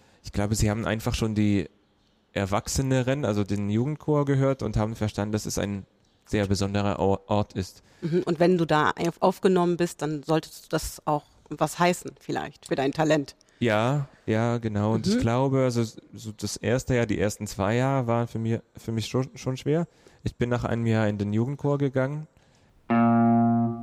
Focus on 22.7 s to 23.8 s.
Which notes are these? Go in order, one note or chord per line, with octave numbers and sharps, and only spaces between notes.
A#2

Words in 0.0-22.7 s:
ich glaube, sie haben einfach schon die Erwachseneren, also den Jugendchor gehört und haben verstanden, das ist ein sehr besonderer Ort ist. Mhm. Und wenn du da aufgenommen bist, dann solltest du das auch was heißen vielleicht für dein Talent. Ja, ja, genau. Und mhm. ich glaube, also so das erste Jahr, die ersten zwei Jahre waren für mich, für mich schon, schon schwer. Ich bin nach einem Jahr in den Jugendchor gegangen.